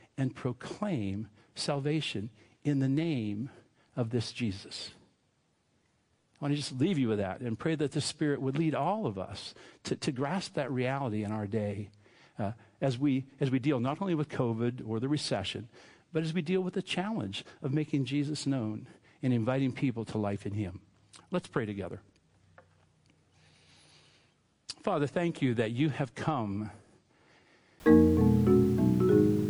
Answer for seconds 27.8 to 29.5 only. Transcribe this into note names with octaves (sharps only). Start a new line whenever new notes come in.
F2 F3 A#3 D#4 A#4
B2 G#3 B3
A#2 G#3 C#4 F#4
B2 F#3 B3 D#4
F#4
G#2 D#3 G#3 D#4 G#4